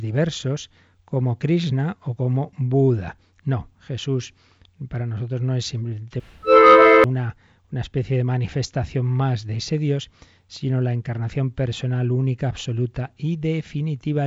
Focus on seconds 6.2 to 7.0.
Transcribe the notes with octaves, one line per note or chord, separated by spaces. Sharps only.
E4 A4 C5 E6
D#6
E5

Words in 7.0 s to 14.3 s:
una una especie de manifestación más de ese Dios, sino la encarnación personal única, absoluta y definitiva,